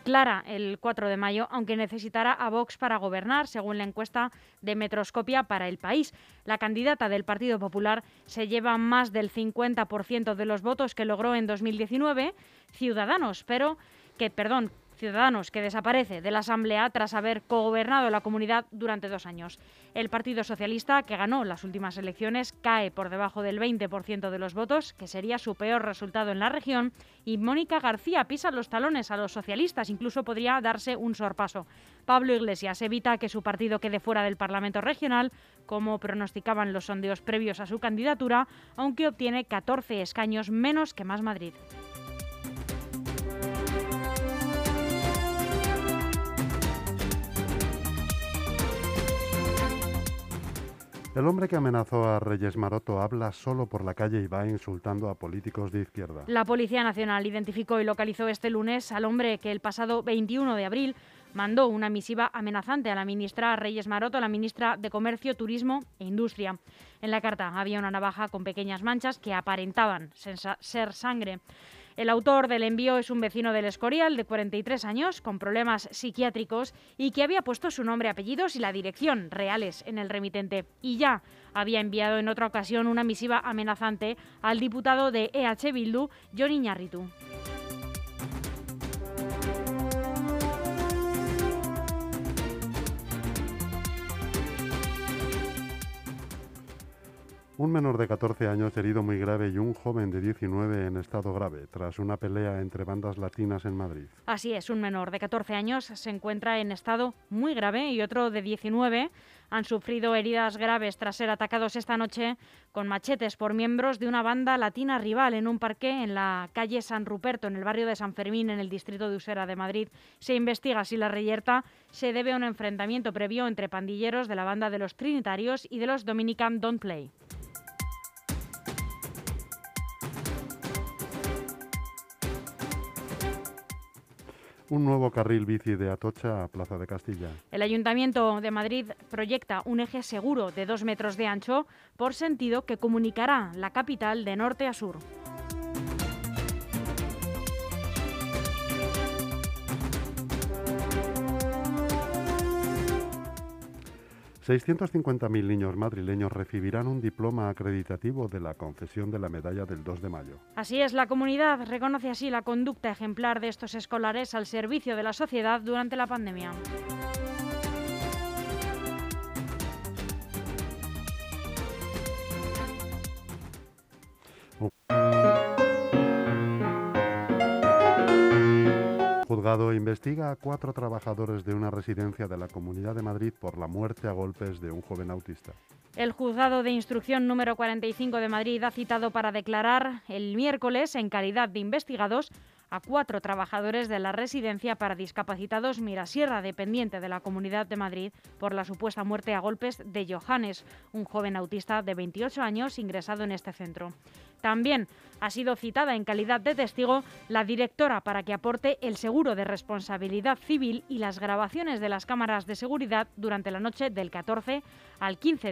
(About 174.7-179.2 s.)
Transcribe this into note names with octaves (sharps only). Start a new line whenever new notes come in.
A#2 D#5
D#5
G#3
C#5
F#2 C5
C#3 F#3 A#3
A#2
F3 G#3
G#2 C5
F#3 A#3
F5
G#2 D#5
G#4
F#4
F#3 A#3
F4
A#2
F#3 A#3
F#4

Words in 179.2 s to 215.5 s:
juzgado investiga a cuatro trabajadores de una residencia de la Comunidad de Madrid por la muerte a golpes de un joven autista. El juzgado de instrucción número 45 de Madrid ha citado para declarar el miércoles, en calidad de investigados, a cuatro trabajadores de la residencia para discapacitados Mirasierra, dependiente de la Comunidad de Madrid, por la supuesta muerte a golpes de Johannes, un joven autista de 28 años ingresado en este centro. También ha sido citada en calidad de testigo la directora para que aporte el seguro de responsabilidad civil y las grabaciones de las cámaras de seguridad durante la noche del 14 al 15